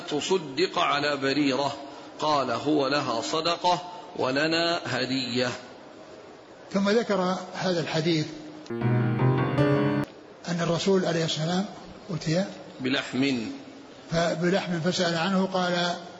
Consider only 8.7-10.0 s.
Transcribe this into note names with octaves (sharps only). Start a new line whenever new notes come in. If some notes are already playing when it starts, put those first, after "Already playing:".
Already playing: A#2
G#2 B2
D#3
F2 C3
G1
C#3 D4
G#2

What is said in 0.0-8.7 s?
تصدق على بريرة. قال هو لها صدقة ولنا هدية. ثم ذكر هذا الحديث